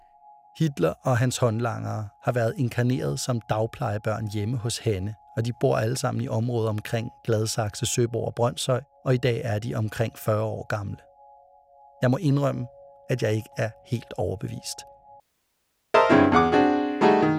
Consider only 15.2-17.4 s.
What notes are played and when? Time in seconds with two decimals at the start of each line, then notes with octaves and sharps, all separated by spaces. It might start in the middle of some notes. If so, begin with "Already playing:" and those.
15.94 A#4 C5 D#5 E5 A5 C6
16.09 G2 D3 G#3 C4 C#4 E4
16.32 E2 G#4 F#5 D6
16.52 C4 D4 F#4 G#4
17.01 G3 A3 D#4 F#4 G#4
17.22 D#3